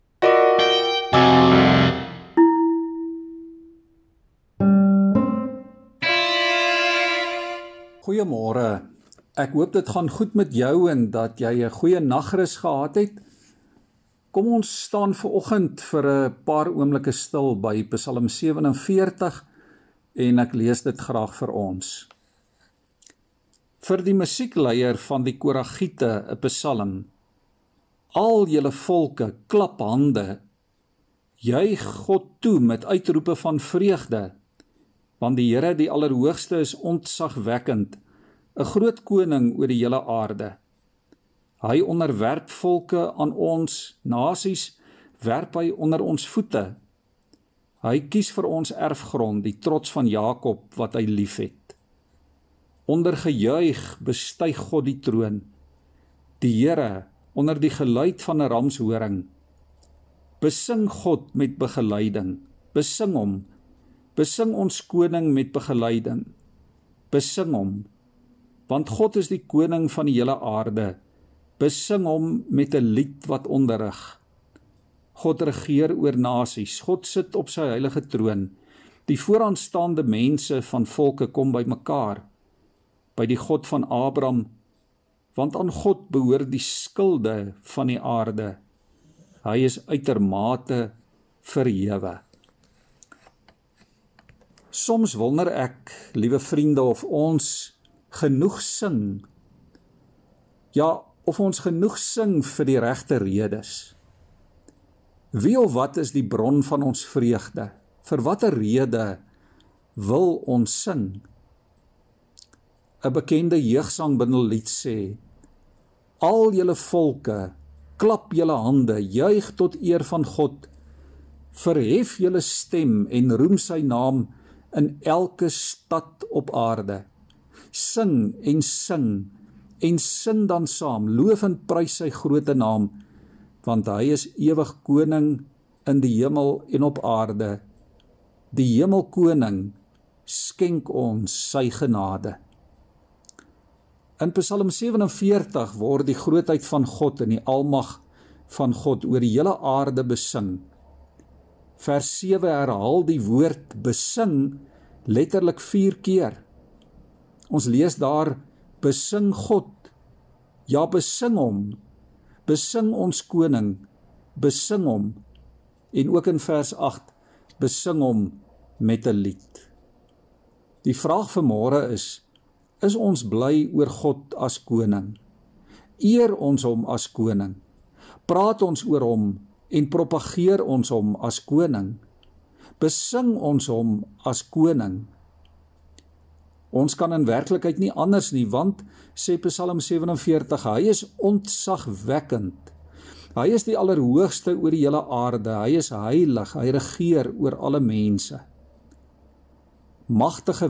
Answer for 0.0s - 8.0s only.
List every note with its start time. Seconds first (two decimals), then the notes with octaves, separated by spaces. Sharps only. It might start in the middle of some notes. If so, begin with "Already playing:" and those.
0.22 F4 F#4 A#4 D5 D#5 D6
0.59 G5
1.13 F2 C3 F#4 D#5 G#5 D6 E6
1.51 C2
2.37 E4
4.60 G3
5.15 C4
6.03 E4 F4 D5